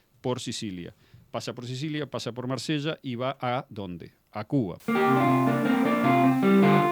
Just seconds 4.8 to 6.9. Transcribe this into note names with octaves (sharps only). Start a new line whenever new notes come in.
A#3
G4
C3
D4
F4
C3
A#3 D4
A#3 C4
A#3 D4
C3 F4
C4
G3
D3 F4